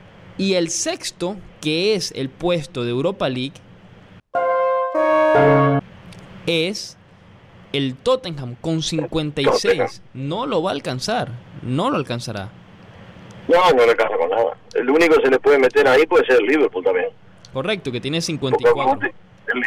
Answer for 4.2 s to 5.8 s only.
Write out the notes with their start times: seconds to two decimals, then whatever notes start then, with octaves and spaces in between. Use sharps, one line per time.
4.35 C5 F5
4.95 D#4 C#5
5.35 C#3 A4 F5